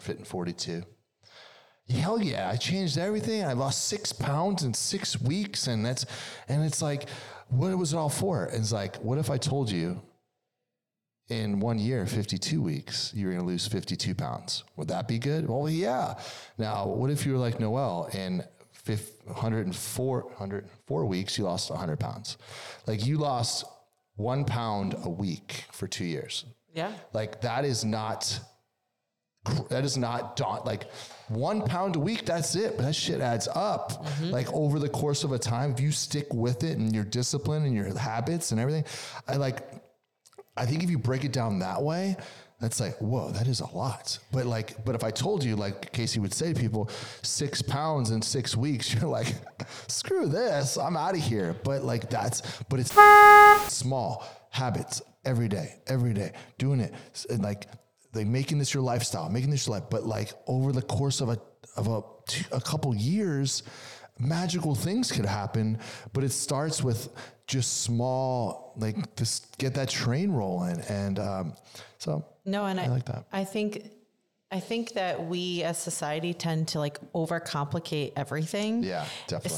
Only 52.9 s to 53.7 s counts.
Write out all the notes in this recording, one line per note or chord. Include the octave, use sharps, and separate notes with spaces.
G#4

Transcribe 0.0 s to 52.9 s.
fit in 42? Hell yeah, I changed everything. I lost six pounds in six weeks. And that's, and it's like, what was it all for? And it's like, what if I told you in one year, 52 weeks, you're going to lose 52 pounds? Would that be good? Well, yeah. Now, what if you were like Noelle in fif- 104, 104 weeks, you lost 100 pounds? Like you lost one pound a week for two years. Yeah. Like that is not that is not daunt like one pound a week that's it but that shit adds up. Mm-hmm. Like over the course of a time if you stick with it and your discipline and your habits and everything i like i think if you break it down that way that's like whoa that is a lot. But like but if i told you like casey would say to people six pounds in six weeks you're like screw this i'm out of here. But like that's but it's